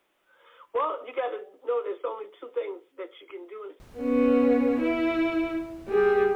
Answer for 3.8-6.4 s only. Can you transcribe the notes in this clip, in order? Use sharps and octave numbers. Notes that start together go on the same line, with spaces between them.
B3 C#4
E4
G3 G#4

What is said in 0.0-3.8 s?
Well, you got to know there's only two things that you can do in a